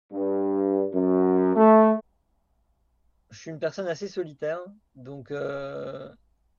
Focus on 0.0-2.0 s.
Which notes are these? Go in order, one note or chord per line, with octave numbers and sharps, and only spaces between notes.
G2
F#2
A3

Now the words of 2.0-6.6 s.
je suis une personne assez solitaire, donc je,